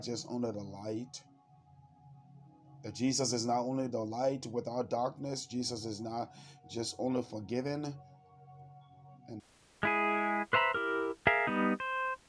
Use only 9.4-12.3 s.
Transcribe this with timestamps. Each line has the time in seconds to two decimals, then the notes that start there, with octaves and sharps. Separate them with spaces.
9.83 G#3 E4 G#4
10.53 B4 C5 E5 A#5 B5
10.74 E4 G4 A#4
11.27 G#4 A#4 E5 F5
11.47 G3 B3 D#4
11.80 C5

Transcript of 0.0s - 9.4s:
just under the light, that Jesus is not only the light without darkness, Jesus is not just only forgiven, and